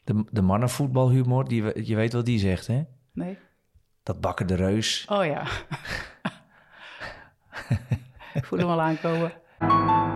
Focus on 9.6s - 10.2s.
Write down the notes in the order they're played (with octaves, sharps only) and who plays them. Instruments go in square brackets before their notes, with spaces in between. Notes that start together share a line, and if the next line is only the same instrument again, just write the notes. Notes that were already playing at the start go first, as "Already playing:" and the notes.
Already playing: [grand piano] G#1 G#2 E3 B3 E4
[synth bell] C#6
A5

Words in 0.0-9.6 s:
De, de mannenvoetbalhumor, die, je weet wat die zegt, hè? Nee? Dat bakken de reus Oh ja. ik voel hem al aankomen.